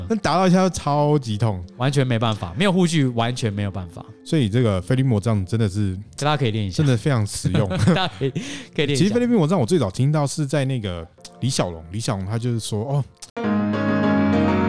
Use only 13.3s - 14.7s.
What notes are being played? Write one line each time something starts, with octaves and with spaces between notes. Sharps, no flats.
A#3
G#2 G#3
G#2
D#3 G#3 C#4
D#3 G#3
F#2 G#3 C#4
F#2
C#3 A#3 D#4
F#3 A#3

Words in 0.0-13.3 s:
那打到一下要超级痛，完全没办法，没有护具完全没有办法。所以这个菲律宾魔杖真的是大家可以练一下，真的非常实用。大家可以可以练。其实菲律宾魔杖我最早听到是在那个李小龙，李小龙他就是说哦，